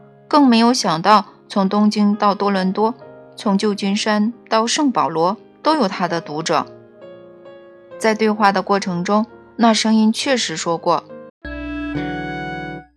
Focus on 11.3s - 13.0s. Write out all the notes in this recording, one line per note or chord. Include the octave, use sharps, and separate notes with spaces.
B1 D4 E4 G#6
D3 E3 F#3 F#5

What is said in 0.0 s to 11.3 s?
更没有想到从东京到多伦多，从旧金山到圣保罗都有它的读者。在对话的过程中，那声音确实说过，